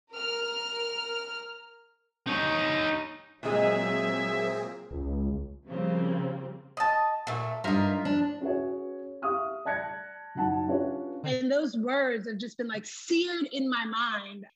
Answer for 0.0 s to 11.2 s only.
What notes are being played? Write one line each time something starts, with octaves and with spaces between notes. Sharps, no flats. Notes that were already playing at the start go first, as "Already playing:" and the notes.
A#4 F6
D#4 C#5
A#2 F#3 G#3 A#3 C4 G#4 E5
C#2
C#3 F3 G3 A#3 C4
D#5 A5
A#2 A3
G2 D#4 F4 A#4 E5
D4
C#4 F#4 G#4 B4 C#5
G4 E5 F5 C#6 D#6 F6
D5 A5 F#6 G#6 A#6 C#7
F#2 D#4 F#5 A5
C#4 D4 F4 G4 B4 C#5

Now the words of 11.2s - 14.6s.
And those words have just been like seared in my mind.